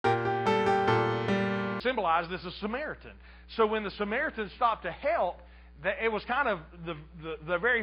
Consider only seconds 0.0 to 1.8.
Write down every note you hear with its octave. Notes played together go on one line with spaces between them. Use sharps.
A#2 G4 A#4
G4
G3 A4
G4
A#2 A4
G3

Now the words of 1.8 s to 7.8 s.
symbolized as a Samaritan. So when the Samaritan stopped to help, it was kind of the, the, the very